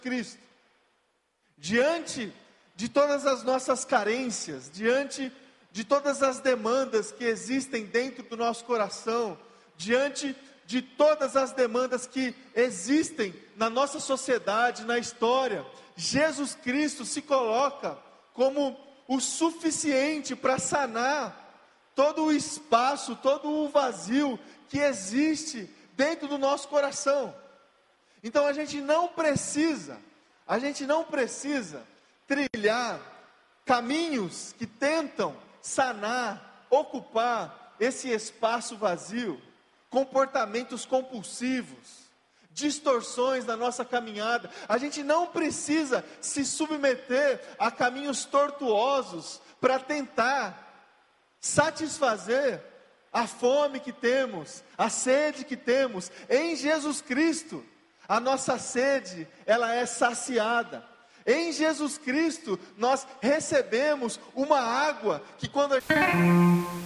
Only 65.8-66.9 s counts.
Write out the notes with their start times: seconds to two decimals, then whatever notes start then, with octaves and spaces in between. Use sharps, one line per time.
65.90 D#4
65.96 D4
66.02 F#4
66.07 F4
66.13 F3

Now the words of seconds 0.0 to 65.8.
Cristo. Diante de todas as nossas carências, diante de todas as demandas que existem dentro do nosso coração, diante de todas as demandas que existem na nossa sociedade, na história, Jesus Cristo se coloca como o suficiente para sanar todo o espaço, todo o vazio que existe dentro do nosso coração. Então a gente não precisa, a gente não precisa trilhar caminhos que tentam sanar, ocupar esse espaço vazio comportamentos compulsivos, distorções na nossa caminhada. A gente não precisa se submeter a caminhos tortuosos para tentar satisfazer a fome que temos, a sede que temos em Jesus Cristo. A nossa sede, ela é saciada. Em Jesus Cristo, nós recebemos uma água que quando a